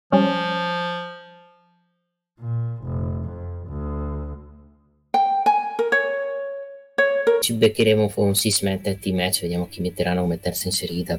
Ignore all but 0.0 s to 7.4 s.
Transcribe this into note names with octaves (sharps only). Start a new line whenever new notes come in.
F3 G3 C#4
A#2
F1
F2
D2
G5
G#5
A#4
C#5
C#5
A#4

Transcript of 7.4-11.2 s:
ci beccheremo con un six man tag team match, vediamo chi metteranno come terza inserita,